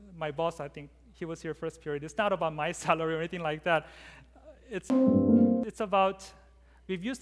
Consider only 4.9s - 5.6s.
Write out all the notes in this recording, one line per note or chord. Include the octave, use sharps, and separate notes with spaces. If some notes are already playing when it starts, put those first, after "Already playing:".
Already playing: C4 C5
G2
A#3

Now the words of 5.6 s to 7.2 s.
it's about, we've used